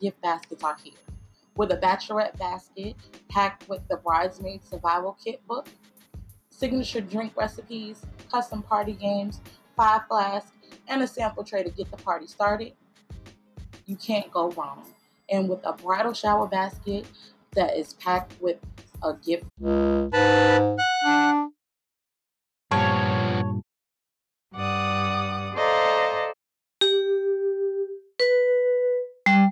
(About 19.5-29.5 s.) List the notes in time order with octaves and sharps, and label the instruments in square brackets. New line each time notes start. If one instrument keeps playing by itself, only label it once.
[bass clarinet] C#2
[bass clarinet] G#2 [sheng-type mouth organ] B4 A5 B5
[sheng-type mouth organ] F#5 F#6
[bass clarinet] D4
[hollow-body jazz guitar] G2 A#2 [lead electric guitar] F3 B3 [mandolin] C#5 [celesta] A5
[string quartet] G2 D5 F#5 D#6
A4 C5 D5 D#5 F5 A#5
[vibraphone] G4
B4
G3